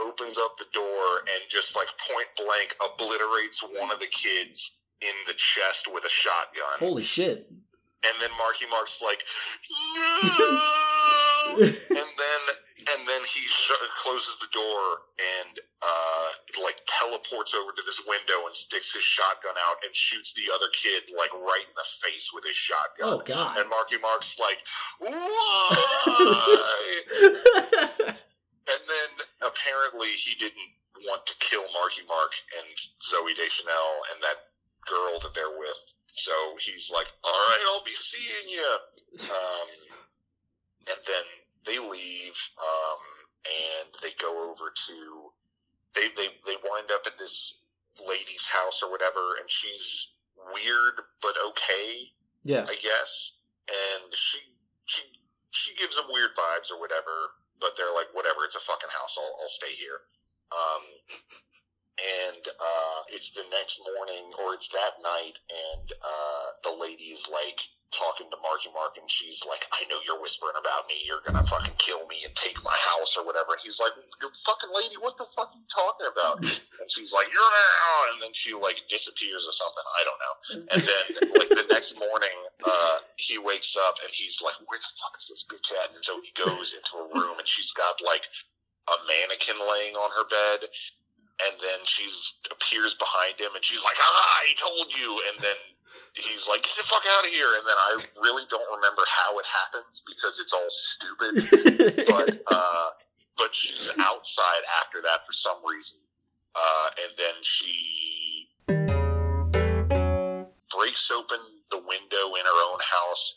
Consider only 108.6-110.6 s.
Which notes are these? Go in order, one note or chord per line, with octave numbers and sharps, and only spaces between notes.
D#3 G3
E2 C#3
E3 G3 A3
F#3 C#4